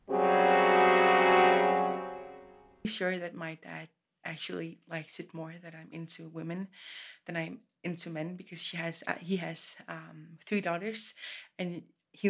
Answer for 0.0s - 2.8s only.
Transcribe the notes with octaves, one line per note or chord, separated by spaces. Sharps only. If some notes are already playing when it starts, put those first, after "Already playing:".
C#3 F#3 G3 C4 F#4 G#4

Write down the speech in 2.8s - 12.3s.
sure that my dad actually likes it more that I'm into women than I'm into men because she has uh, he has um, three daughters and he